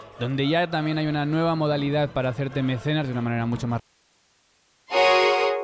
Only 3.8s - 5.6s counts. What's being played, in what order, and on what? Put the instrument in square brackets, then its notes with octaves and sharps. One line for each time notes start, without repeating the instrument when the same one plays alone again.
[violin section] F#4 G#4 A#4 C#5 C6 D#6